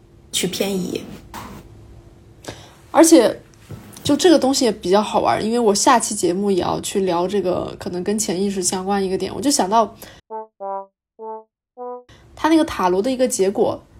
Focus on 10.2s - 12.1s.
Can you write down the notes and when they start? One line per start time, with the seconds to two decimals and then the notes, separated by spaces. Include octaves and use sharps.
10.31 A3
10.60 G3
11.18 A3
11.78 B3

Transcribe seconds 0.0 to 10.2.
去偏移。而且，就这个东西也比较好玩，因为我下期节目也要去聊这个可能跟潜意识相关一个点，我就想到